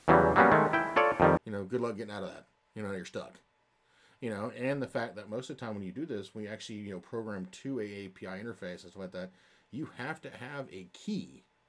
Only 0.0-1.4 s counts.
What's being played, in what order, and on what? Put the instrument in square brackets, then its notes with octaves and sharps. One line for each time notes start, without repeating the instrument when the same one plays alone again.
[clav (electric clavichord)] E2 C#3 E3 F#3 G3
F#3 G3 A#3 B3 C#4
D#3 G#3 A3
E4 G5
F4 A4 C#5 D5
F2 D#3 G3